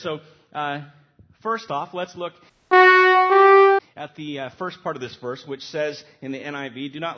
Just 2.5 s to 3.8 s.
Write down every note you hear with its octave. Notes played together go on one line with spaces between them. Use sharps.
F#4
G4